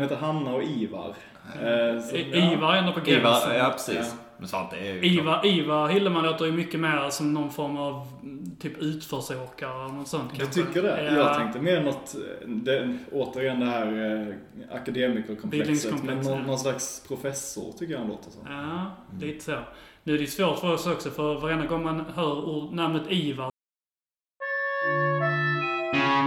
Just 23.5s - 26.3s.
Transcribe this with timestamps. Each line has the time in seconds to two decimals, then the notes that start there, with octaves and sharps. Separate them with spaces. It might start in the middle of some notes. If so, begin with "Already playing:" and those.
24.42 C#5 A6
24.83 D3 D4 F4
25.20 E5 A6
25.61 F4 G5 D#7
25.94 C#3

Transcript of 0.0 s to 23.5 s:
heter Hanna och Ivar. Eh, så, I- ja. Ivar är ändå på gränsen. Ivar, ja precis. Ja. Men Svante är ju... Ivar, Ivar Hilleman låter ju mycket mer som någon form av mm, typ utförsåkare eller något sånt Du kanske. tycker det? Ja. Jag tänkte mer något, eh, det, återigen det här eh, akademikerkomplexet. Men någon, någon slags professor tycker jag han låter som. Ja, lite så. Nu är det svårt för oss också, för varenda gång man hör namnet Ivar